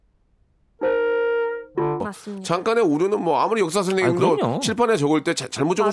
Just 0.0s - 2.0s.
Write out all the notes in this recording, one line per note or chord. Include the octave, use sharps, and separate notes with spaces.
D#4 A#4 C5
D3 F4